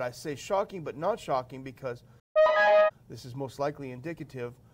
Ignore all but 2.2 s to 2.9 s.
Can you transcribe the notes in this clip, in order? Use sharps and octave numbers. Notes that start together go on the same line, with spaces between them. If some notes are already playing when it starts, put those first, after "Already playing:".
D#5
B5
G#5
D#5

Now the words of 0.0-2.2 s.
I say shocking but not shocking because